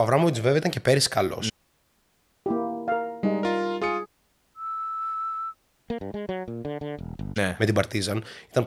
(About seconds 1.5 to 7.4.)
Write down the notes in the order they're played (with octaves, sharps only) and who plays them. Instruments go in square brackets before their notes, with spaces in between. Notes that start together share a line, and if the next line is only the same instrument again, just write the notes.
[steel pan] A#3 E4 G4
A#4 F5
[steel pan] G3 D#4 D#5 [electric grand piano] G#3
[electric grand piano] F4 A#4
[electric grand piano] F4 D#6 C#7 [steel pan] G#4
[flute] E6
[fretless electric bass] A#3
G2
G#3
F#3
A#2
D3
D3
E1
G1